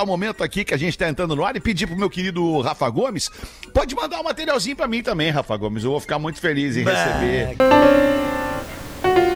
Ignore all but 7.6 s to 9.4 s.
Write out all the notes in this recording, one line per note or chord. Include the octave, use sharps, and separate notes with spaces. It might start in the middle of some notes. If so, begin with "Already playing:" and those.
Already playing: C4
D4
C#4
F#4
F4